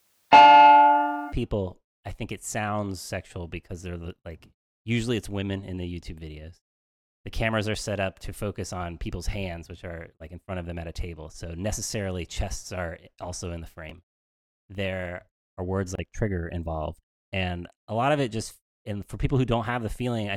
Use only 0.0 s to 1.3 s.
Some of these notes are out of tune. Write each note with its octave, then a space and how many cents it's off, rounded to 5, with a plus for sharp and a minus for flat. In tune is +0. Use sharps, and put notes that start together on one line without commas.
D4 +10 F5 +30 A5 -30